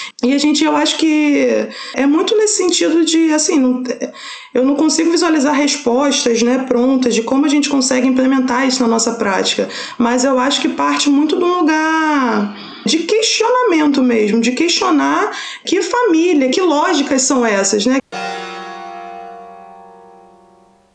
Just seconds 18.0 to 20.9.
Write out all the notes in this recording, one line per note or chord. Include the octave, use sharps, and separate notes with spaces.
F#3 G3 F4 A#4 F#5 G5